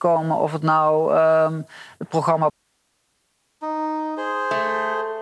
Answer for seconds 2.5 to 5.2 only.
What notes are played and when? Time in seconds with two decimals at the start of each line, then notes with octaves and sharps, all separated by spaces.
3.62 D#4
4.17 G#4 C5
4.51 A3